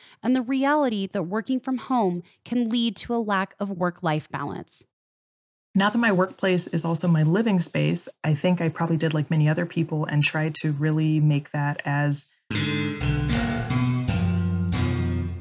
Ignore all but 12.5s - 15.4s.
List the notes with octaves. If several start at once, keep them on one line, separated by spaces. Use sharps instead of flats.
G#2 D3
B1 D3
D1 C#2 A#2 A#3
B2
F#2 F3
F2 B2 D#3 F3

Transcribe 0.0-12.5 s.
and the reality that working from home can lead to a lack of work life balance. Now that my workplace is also my living space, I think I probably did like many other people and tried to really make that as